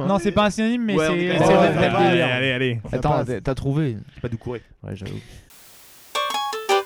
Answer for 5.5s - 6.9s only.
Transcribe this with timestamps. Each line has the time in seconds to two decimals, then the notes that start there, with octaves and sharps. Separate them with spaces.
6.15 C5 D5 C#6
6.30 G#5 C#6
6.53 A4
6.69 G4 B4 C5 D5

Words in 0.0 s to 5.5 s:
Ouais. hein. Non, c'est pas un synonyme, mais Ouais, on est c'est. vrai, Ouais, Allez, allez, allez. Attends, t'as- t'as trouvé. C'est pas Doucouré. Ouais, j'avoue.